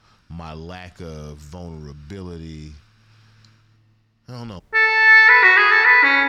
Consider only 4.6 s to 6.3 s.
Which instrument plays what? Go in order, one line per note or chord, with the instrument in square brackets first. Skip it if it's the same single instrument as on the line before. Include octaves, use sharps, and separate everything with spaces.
[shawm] A4
B4
F#4
G#4
A4
B4
C#4